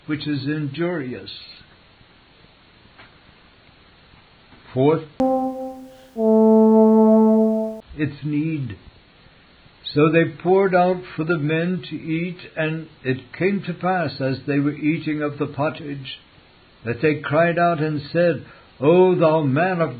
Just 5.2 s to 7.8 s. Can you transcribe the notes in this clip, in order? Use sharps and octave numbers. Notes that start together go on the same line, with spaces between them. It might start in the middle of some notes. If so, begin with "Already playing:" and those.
Already playing: C4
A3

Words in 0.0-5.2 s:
which is injurious? Fourth,